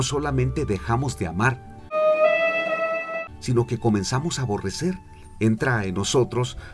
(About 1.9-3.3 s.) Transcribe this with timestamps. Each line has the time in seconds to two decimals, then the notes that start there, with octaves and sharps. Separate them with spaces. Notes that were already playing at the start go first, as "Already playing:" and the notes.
Already playing: D#5
2.24 E5
2.69 E5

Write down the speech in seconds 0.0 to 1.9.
solamente dejamos de amar,